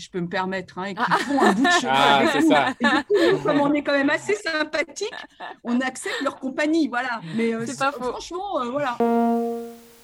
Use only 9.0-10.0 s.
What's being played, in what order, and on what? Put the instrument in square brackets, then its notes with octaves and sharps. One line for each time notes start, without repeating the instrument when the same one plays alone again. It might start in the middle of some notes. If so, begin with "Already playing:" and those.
Already playing: [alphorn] A#3